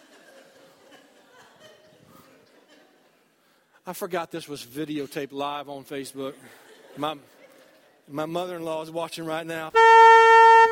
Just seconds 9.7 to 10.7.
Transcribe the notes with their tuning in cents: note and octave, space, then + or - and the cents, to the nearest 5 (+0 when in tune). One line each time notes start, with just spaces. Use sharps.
A#4 -45 A#5 -45